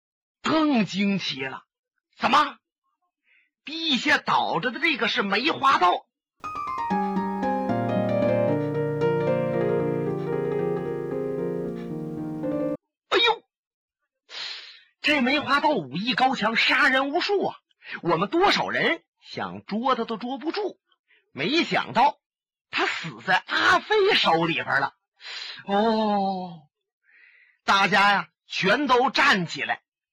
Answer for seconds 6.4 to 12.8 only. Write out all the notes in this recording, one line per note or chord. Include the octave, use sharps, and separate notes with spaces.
D#6
D6
C6
A#5
G3 G#5
G3 A#5
C4 G#5
A#2 F5
D#5
G3
D5
A#2 D5
C5
D3 A#4
D3 A#4
F3 A#4
D5
A#3 C5
F3 A#4
G#4
A#4
D3 G#4
F3 G4
A#4
C4 G#4
A#4
G#4
F3 G4
G#4
F3 A#4
C4 G#4
F3 A#4
A#3
D#3
D#3
D4 C5
D5
C5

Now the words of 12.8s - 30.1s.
哎呦，这梅花道武艺高强，杀人无数啊！我们多少人想捉他都捉不住，没想到他死在阿飞手里边了。哦，大家呀，全都站起来，